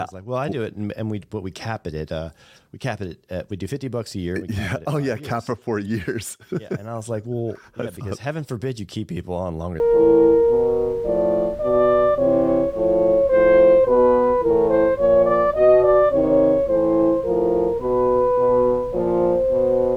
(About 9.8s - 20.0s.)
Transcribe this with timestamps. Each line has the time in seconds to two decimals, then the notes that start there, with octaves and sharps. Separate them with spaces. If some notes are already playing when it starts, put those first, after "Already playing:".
Already playing: A#4
9.92 A2 E3
10.48 B2
11.05 A2 F3 D5
11.61 B2 D5
12.17 C3 E3 C#5
12.46 C#5
12.73 A2 F3 C#5
13.29 A2 F3 C5
13.86 B2 B4
14.42 A2 E3 A#4
14.70 C5
14.98 A#2 F3 C#5
15.26 D5
15.54 B2 D#5
15.83 D5
16.11 C3 D#3 C#5
16.67 A2 E3 C5
17.23 A2 F3 A#4
17.79 B2 B4
18.37 B2
18.93 A#2 F3 C5
19.49 B2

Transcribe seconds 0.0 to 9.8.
was like, "Well, I do it, and, and we but we cap it at uh, we cap it at we do fifty bucks a year. We cap yeah. Oh, yeah. years." Cap for four years. yeah, and I was like, "Well, yeah, because heaven forbid you keep people on longer